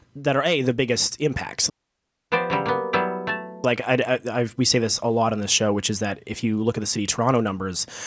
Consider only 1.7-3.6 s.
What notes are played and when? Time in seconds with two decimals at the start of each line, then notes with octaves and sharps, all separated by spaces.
2.32 F3 B3 G4 C5 D5
2.50 C#3 F#3 G3
2.66 A#3 B3
2.93 F#3 G3 B3 E4
3.27 A3 A5